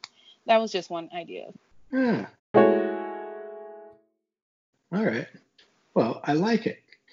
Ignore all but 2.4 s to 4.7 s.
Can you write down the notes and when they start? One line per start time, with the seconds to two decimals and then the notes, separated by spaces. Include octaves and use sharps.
2.54 G#3 A3 E4 F#4 C#5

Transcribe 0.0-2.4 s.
that was just one idea. Hmm